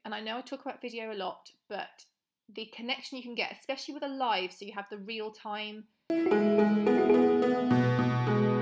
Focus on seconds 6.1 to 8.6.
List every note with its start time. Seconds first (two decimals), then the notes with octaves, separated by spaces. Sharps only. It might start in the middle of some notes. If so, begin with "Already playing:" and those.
Already playing: E4
6.26 F#4
6.31 G#3 G#4
6.58 G#3 G#4
6.87 B3 G#4
6.98 F#4
7.10 B3 G#4
7.42 B3
7.71 B2
7.99 B2
8.27 G#3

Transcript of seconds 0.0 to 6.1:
And I know I talk about video a lot, but the connection you can get, especially with a live, so you have the real time,